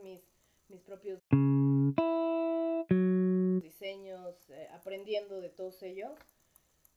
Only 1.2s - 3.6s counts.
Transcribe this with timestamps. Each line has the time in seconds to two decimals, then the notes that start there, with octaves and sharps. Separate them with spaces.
1.33 C#3
1.98 E4
2.91 F#3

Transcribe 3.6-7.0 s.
diseños, eh, aprendiendo de todos ellos.